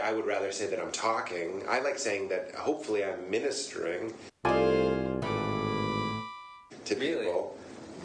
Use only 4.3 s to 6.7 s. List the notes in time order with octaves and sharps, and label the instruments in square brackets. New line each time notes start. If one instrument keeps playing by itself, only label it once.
[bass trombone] C2 [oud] A3 D#4 [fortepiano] F4 D5 G#5 [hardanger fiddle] C5 F5
[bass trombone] G#1 [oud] A2 E3 A3 [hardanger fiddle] B5 D6